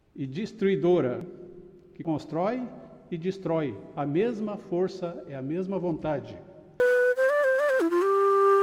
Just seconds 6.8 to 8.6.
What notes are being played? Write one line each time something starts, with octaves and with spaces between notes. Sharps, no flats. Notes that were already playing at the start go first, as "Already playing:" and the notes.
Already playing: B4
C5
D5
C5
D5
C5
E4
F4
G4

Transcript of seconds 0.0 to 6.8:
e destruidora que constrói e destrói. A mesma força é a mesma vontade.